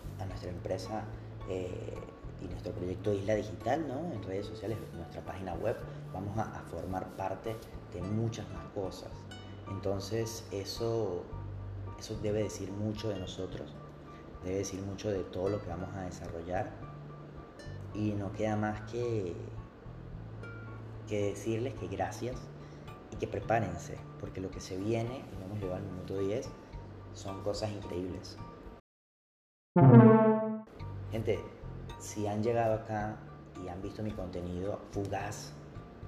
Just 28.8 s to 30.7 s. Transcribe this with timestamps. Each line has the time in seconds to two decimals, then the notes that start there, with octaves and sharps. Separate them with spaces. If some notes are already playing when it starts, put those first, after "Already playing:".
29.76 F3
29.81 C3
29.86 B2
29.91 A#3
29.96 A3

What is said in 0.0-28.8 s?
a nuestra empresa eh, y nuestro proyecto Isla Digital, ¿no? En redes sociales, nuestra página web, vamos a, a formar parte de muchas más cosas. Entonces, eso, eso debe decir mucho de nosotros, debe decir mucho de todo lo que vamos a desarrollar y no queda más que, que decirles que gracias y que prepárense, porque lo que se viene, y hemos llegado al minuto 10, son cosas increíbles.